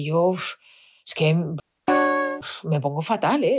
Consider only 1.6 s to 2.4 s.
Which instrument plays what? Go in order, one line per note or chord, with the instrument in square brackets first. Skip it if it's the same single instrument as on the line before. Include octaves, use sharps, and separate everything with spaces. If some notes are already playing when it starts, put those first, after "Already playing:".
[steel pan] D4 F#4 F#5 [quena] C#5